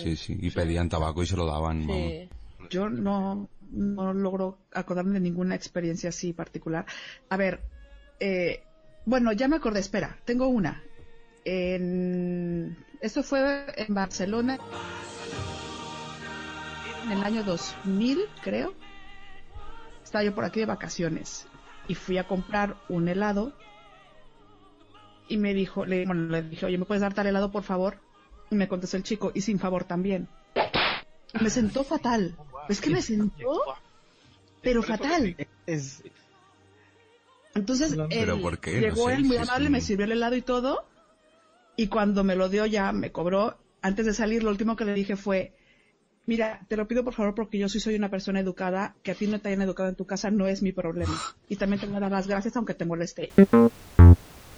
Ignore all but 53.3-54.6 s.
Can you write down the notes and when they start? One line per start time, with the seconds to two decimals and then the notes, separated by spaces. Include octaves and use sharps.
53.38 G3
53.53 A#2
53.99 F2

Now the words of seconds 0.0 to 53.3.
Sí, sí. Y pedían tabaco y se lo daban. vamos. Sí. Yo no, no logro acordarme de ninguna experiencia así particular. A ver, eh, bueno, ya me acordé, espera, tengo una. En, esto fue en Barcelona en el año 2000, creo. Estaba yo por aquí de vacaciones y fui a comprar un helado y me dijo, le, bueno, le dije, oye, ¿me puedes dar tal helado, por favor? Y me contestó el chico, y sin favor también. Me sentó fatal. Es que me sentó, pero fatal. Es, Entonces, ¿Pero él- por qué? llegó No sé, él muy amable, sí. me sirvió el helado y todo. Y cuando me lo dio ya, me cobró. Antes de salir, lo último que le dije fue, mira, te lo pido por favor porque yo sí soy una persona educada, que a ti no te hayan educado en tu casa no es mi problema. Y también te voy a dar las gracias aunque te moleste.